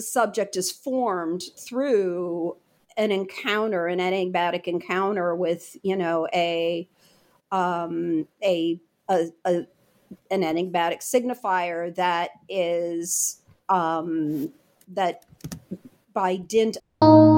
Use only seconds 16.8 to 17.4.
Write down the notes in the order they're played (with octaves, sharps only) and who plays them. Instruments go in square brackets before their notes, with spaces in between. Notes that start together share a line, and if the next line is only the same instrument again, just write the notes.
[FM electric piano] A2 D#4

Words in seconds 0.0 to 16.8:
subject is formed through an encounter, an enigmatic encounter with, you know, a um, a, a, a an enigmatic signifier that is um, that by dint